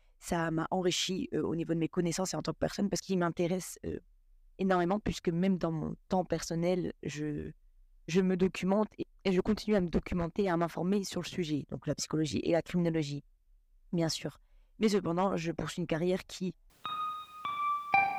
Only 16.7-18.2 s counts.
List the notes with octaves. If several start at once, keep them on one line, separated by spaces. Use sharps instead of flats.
D#6
D6
G5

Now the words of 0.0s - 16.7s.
Ça m'a enrichi au niveau de mes connaissances et en tant que personne parce qu'il m'intéresse énormément puisque même dans mon temps personnel, je, je me documente et, je continue à me documenter à m'informer sur le sujet, donc la psychologie et la criminologie, bien sûr. Mais cependant, je poursuis une carrière qui